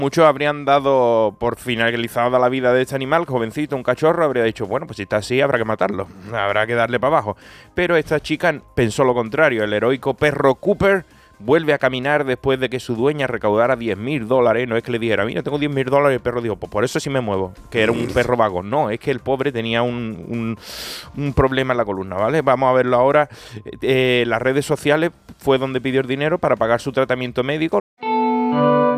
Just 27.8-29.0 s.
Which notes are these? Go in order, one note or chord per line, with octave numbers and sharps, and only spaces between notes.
B3 A4
D3 B4 D5